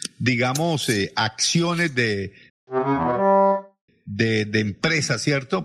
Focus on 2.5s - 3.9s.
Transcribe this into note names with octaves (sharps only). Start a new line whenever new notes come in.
C3
C#3
E2
B2
G3